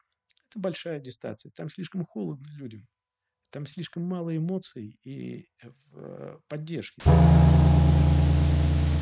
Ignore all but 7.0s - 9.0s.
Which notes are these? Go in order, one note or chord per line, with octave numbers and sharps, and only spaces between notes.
D#2 C#3 E3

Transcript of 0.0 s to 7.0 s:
это большая дистанция. Там слишком холодно людям. Там слишком мало эмоций и э, поддержки.